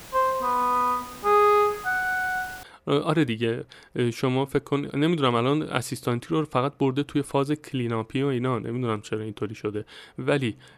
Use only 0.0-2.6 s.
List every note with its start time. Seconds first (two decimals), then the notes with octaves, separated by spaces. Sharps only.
0.14 C5
0.42 B3
1.24 G#4
1.86 F#5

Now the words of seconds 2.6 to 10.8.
آره دیگه. شما فکر کن نمی‌دونم الان assistantی رو فقط برده توی phase cleanupی و اینا. نمی‌دونم چرا اینطوری شده. ولی